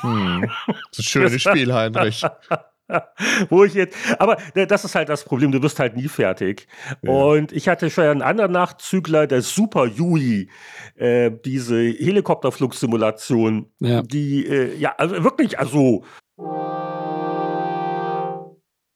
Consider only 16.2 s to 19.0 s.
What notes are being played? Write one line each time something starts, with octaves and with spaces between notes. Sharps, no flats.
D#3 F3 G4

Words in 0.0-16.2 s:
Hm. Das ist ein schönes Spiel, Heinrich. Wo ich jetzt, aber das ist halt das Problem, du wirst halt nie fertig. Ja. Und ich hatte schon einen anderen Nachzügler, der Super Yui, äh, diese Helikopterflugsimulation, ja. die, äh, ja, also wirklich, also